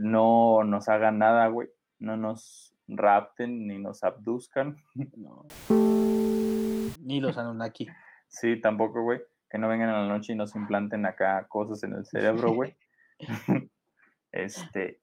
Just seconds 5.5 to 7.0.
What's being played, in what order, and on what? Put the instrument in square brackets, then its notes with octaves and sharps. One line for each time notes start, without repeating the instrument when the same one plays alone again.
[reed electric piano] A3 G4 A4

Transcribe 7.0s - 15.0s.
ni los Anunnaki. Sí, tampoco, güey. Que no vengan a la noche y nos implanten acá cosas en el cerebro, güey. este,